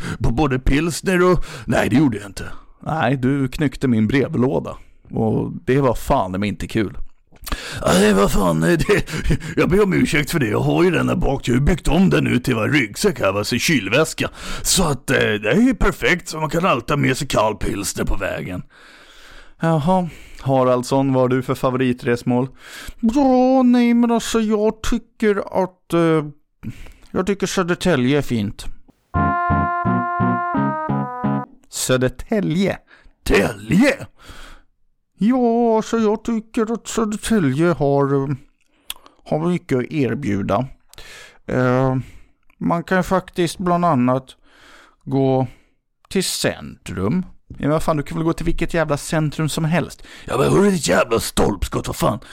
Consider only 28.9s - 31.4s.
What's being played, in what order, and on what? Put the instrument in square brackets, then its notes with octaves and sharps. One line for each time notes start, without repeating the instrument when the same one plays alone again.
[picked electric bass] F2 D#3 G#3 C#4 [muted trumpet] F4
[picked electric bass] F2 D#3 G#3 C#4
[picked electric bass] A#2 F#3 B3 [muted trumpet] F4
[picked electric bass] A#2 F#3 B3
[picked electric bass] C#3 G#3 C#4 [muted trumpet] D#4
[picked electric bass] C#3 G#3 C#4 [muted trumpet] B3
[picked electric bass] C#3 G#3 C#4